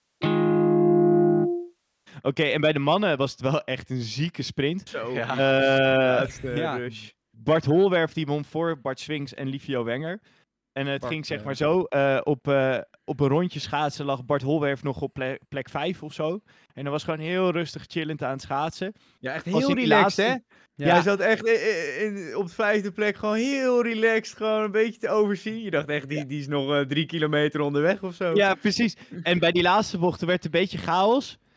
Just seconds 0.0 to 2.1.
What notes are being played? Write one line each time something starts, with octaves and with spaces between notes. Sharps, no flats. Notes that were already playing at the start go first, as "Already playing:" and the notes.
D#3 G#3 F4